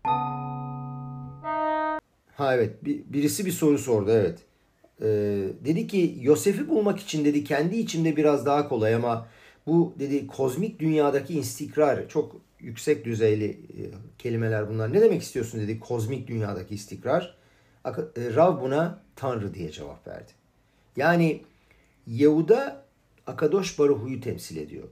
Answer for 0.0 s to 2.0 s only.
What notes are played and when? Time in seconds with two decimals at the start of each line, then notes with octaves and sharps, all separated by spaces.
0.05 C#3 B3 A5 D#6
1.44 D#4 E5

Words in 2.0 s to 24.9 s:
Ha evet bir, birisi bir soru sordu evet. E, dedi ki Yosef'i bulmak için dedi kendi içimde biraz daha kolay ama bu dedi kozmik dünyadaki istikrar çok yüksek düzeyli e, kelimeler bunlar. Ne demek istiyorsun dedi kozmik dünyadaki istikrar. E, Rav buna Tanrı diye cevap verdi. Yani Yehuda Akadosh Baruhu'yu temsil ediyor.